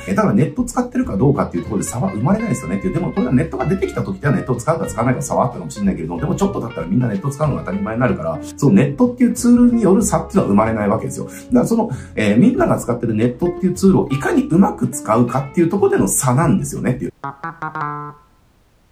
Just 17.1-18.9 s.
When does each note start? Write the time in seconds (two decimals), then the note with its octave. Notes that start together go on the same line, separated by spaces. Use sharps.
17.24 C#3
17.44 E3
17.62 D#3
17.75 D#3
17.81 D3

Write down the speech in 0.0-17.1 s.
え、だからネット使ってるかどうかっていうところで差は生まれないですよねっていう。でもこれはネットが出てきた時ではネットを使うか使わないか差はあったかもしれないけれども、でもちょっとだったらみんなネット使うのが当たり前になるから、そのネットっていうツールによる差っていうのは生まれないわけですよ。だからその、えー、みんなが使ってるネットっていうツールをいかにうまく使うかっていうところでの差なんですよねっていう。